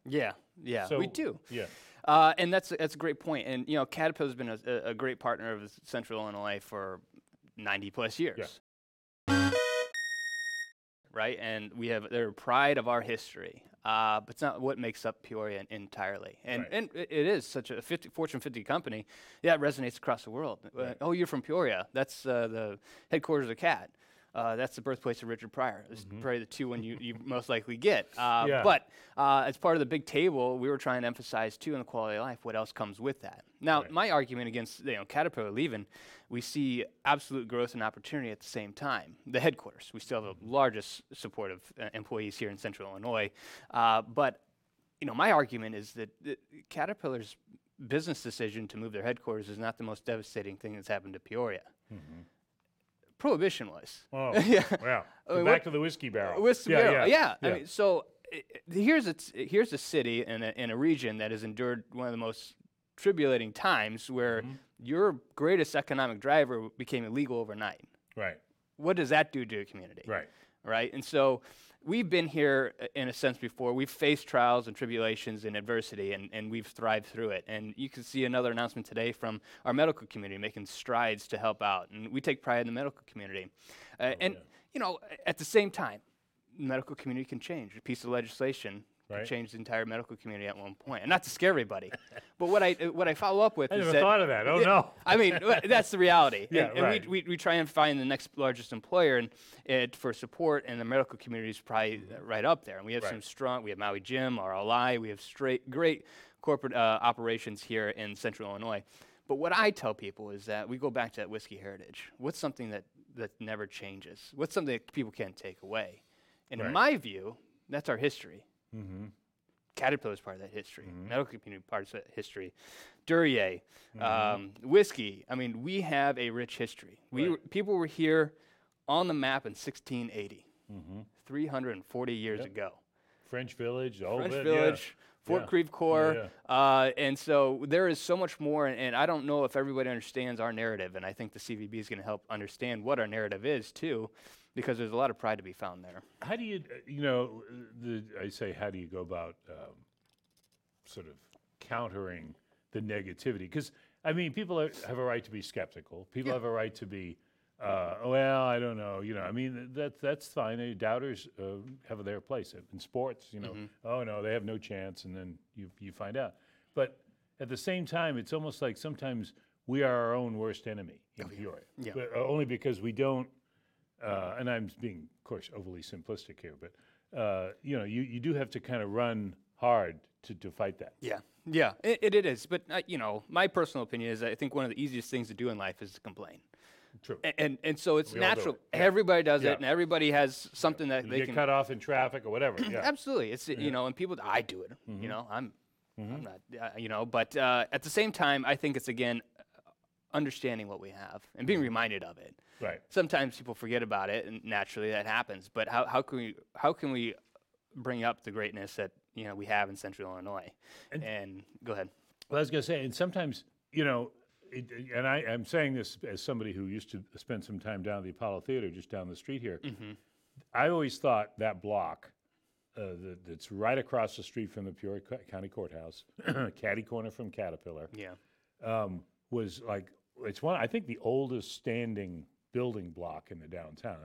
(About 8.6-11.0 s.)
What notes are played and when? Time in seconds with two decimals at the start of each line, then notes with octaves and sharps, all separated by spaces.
9.28 G2 C#4 G6
9.52 B4 D#5
9.94 A#6